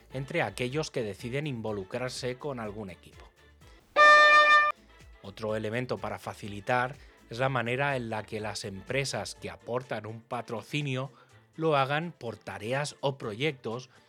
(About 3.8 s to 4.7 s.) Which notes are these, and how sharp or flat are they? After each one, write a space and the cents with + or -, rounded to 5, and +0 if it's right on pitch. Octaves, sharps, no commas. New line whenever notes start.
D5 +35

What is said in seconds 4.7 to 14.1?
Otro elemento para facilitar es la manera en la que las empresas que aportan un patrocinio lo hagan por tareas o proyectos